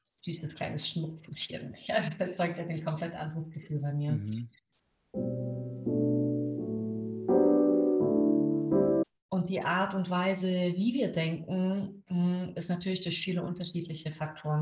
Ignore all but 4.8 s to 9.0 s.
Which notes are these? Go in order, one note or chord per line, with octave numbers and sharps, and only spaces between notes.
B2 G3 C4
B2 A3 D4 A4
A2 F#3 A3
F#3 B3 D4 G4 C5
D3 A3 E4
G3 C4 E4 G4 C5